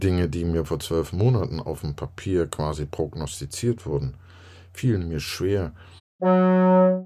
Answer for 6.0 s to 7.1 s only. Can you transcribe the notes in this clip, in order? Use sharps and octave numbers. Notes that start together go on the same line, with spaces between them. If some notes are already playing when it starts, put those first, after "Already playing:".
F#3